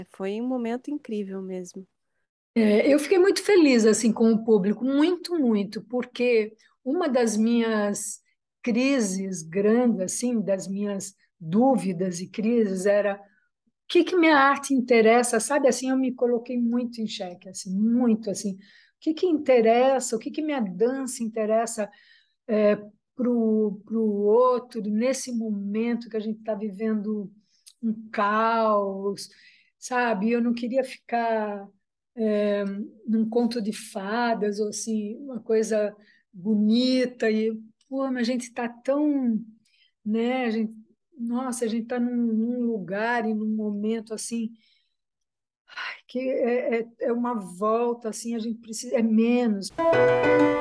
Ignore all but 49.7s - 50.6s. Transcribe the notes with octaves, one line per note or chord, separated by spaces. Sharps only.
E4
B2 B4 B5
B2
D4 B4 B5
D4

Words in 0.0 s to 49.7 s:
foi um momento incrível mesmo. É, eu fiquei muito feliz assim com o público, muito, muito, porque uma das minhas crises grandes, assim, das minhas dúvidas e crises era o que que minha arte interessa, sabe? Assim, eu me coloquei muito em xeque, assim, muito assim. O que que interessa? O que que minha dança interessa é, para o outro nesse momento que a gente está vivendo um caos, sabe? Eu não queria ficar é, num conto de fadas, ou assim, uma coisa bonita, e, pô, mas a gente está tão, né, a gente, nossa, a gente está num, num, lugar e num momento, assim, que é, é, é, uma volta, assim, a gente precisa, é menos,